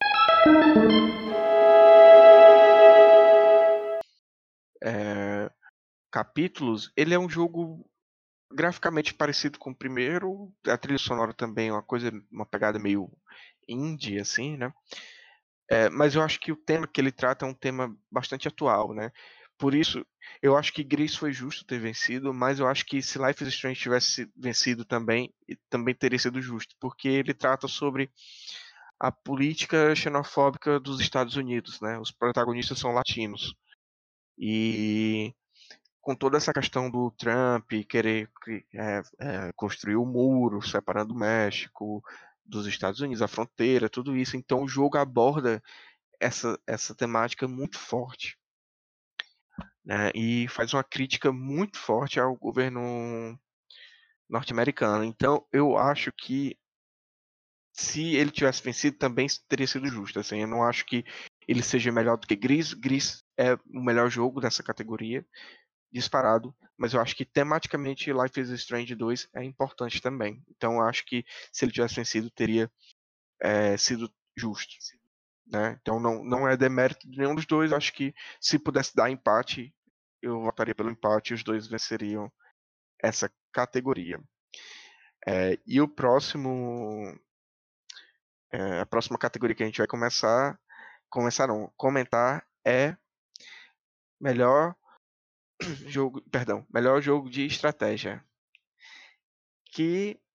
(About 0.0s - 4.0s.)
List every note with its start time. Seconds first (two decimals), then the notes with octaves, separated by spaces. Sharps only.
0.01 G#5
0.14 E6
0.28 E5
0.46 D#4
0.61 A5
0.75 A3
0.90 C6
1.33 G#4 E5